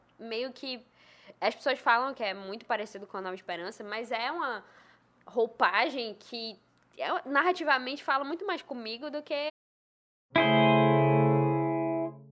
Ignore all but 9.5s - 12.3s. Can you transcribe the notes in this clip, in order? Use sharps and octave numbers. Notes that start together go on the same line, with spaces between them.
C#3 A3 E4 G#4 C5